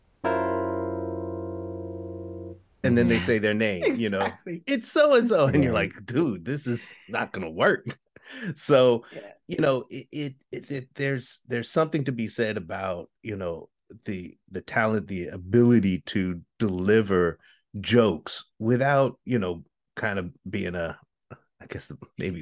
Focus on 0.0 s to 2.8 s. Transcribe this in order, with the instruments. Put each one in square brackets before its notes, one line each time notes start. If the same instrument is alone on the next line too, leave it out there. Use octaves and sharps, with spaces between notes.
[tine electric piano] F#2 F#3 E4 F4 A#4 C5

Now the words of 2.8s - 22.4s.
and then they mm-hmm. say their name exactly. you know it's so and so and you're like dude this is not gonna work so yeah. you know it, it, it, it there's there's something to be said about you know the the talent the ability to deliver jokes without you know kind of being a i guess maybe